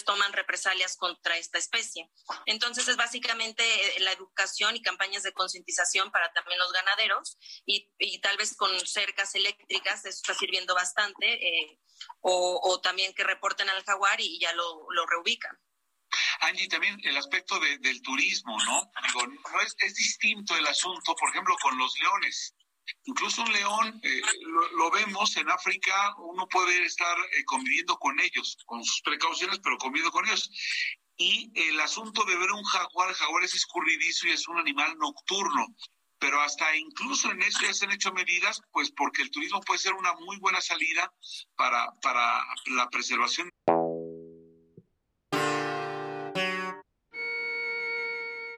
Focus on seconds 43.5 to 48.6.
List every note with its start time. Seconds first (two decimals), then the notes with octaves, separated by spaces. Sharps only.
43.68 E2
45.32 A#2 D3 G4
46.35 F#3
47.16 A#4 C#7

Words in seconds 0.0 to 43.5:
toman represalias contra esta especie. Entonces es básicamente eh, la educación y campañas de concientización para también los ganaderos y, y, tal vez con cercas eléctricas, eso está sirviendo bastante, eh, o, o, también que reporten al jaguar y ya lo, lo reubican. Angie, también el aspecto de, del turismo, ¿no? Digo, no es, es, distinto el asunto, por ejemplo, con los leones. Incluso un león, eh, lo, vemos en África, uno puede estar eh, conviviendo con ellos, con sus precauciones, pero conviviendo con ellos. Y el asunto de ver un jaguar, el jaguar es escurridizo y es un animal nocturno pero hasta incluso en eso ya se han hecho medidas, pues porque el turismo puede ser una muy buena salida para, para la preservación